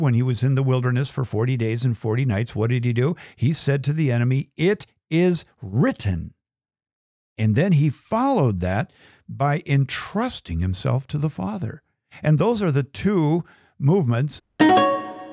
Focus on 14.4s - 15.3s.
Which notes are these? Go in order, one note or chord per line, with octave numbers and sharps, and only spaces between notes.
D#4
F#4
C#5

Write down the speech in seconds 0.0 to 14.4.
when he was in the wilderness for 40 days and 40 nights. What did he do? He said to the enemy, "It is written." And then he followed that by entrusting himself to the Father. And those are the two movements